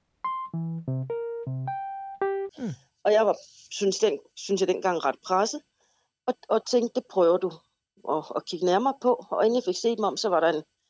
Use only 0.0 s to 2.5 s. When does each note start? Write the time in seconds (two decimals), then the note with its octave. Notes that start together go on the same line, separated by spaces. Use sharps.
0.24 C6
0.54 E3
0.88 C3
1.10 A#4
1.46 C3
1.68 G5
2.22 G4